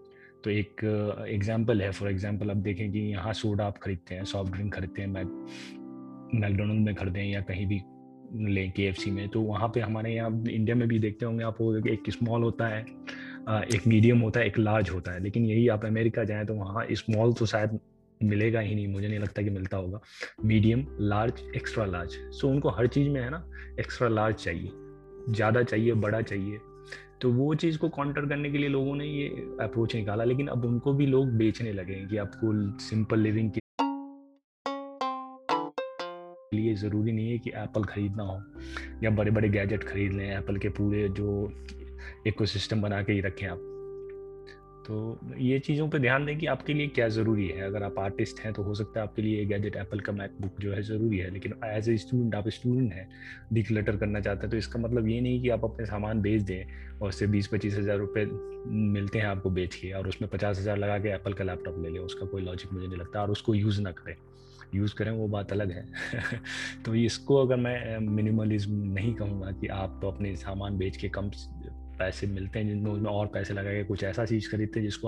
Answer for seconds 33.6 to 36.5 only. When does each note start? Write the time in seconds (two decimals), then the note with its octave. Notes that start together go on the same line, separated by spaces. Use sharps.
33.79 C#4 A#5
34.66 C#4
35.01 C4
35.49 D3 E3 B5
35.78 C5
35.99 F3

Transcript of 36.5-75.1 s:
लिए ज़रूरी नहीं है कि एप्पल ख़रीदना हो, या बड़े बड़े गैजेट खरीद लें एप्पल के पूरे जो इकोसिस्टम बना के ही रखें आप। तो ये चीज़ों पे ध्यान दें कि आपके लिए क्या ज़रूरी है। अगर आप आर्टिस्ट हैं तो हो सकता है आपके लिए गैजेट एप्पल का मैकबुक जो है ज़रूरी है, लेकिन एज ए स्टूडेंट आप स्टूडेंट हैं डिक्लटर करना चाहते हैं तो इसका मतलब ये नहीं कि आप अपने सामान बेच दें और उससे बीस पच्चीस हज़ार रुपये मिलते हैं आपको बेच के और उसमें पचास हज़ार लगा के एप्पल का लैपटॉप ले लें, उसका कोई लॉजिक मुझे नहीं लगता और उसको यूज़ ना करें। यूज़ करें, वो बात अलग है। तो इसको अगर मैं मिनिमलिज्म नहीं कहूँगा कि आप अपने सामान बेच के कम पैसे मिलते हैं जिनमें उसमें और पैसे लगा के कुछ ऐसा चीज़ खरीदते हैं जिसको